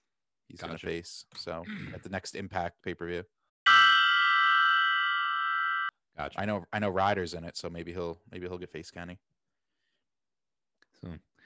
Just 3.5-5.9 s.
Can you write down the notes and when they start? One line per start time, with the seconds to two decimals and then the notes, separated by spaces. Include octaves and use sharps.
3.66 D6 E6 F6 G6 B6 F#7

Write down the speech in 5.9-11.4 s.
Gotcha. I know I know Ryder's in it, so maybe he'll maybe he'll get face Kenny. So,